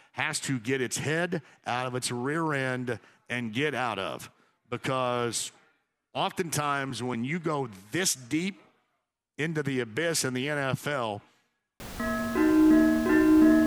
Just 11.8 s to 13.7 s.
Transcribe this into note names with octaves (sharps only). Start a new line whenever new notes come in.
A#3
D#4 F#4
A#3
D#4 F#4
A#3